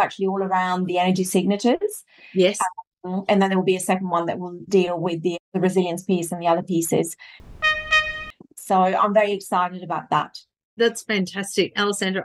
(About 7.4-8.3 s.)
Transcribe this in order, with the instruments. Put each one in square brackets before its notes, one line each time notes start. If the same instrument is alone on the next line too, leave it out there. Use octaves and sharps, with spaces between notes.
[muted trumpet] D#5
D#5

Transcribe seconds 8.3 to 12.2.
So I'm very excited about that. That's fantastic, Alessandra.